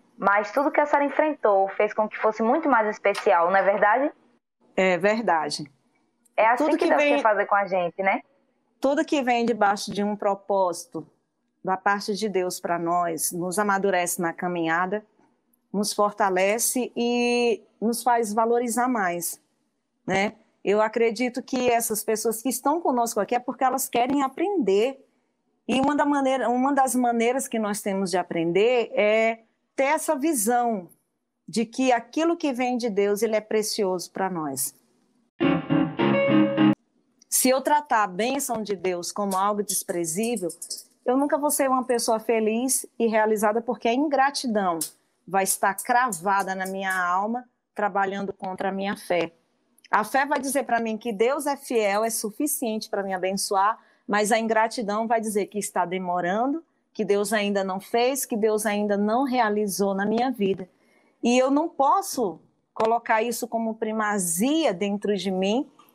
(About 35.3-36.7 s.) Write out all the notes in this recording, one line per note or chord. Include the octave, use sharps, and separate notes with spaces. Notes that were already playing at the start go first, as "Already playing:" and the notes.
F2 D#3 C#4 F4
F2 D#3 C#4
C#3 G#3 C#4 F4 A#4
C#5
C#3 G#3 D#4
C#3 G#3 D#4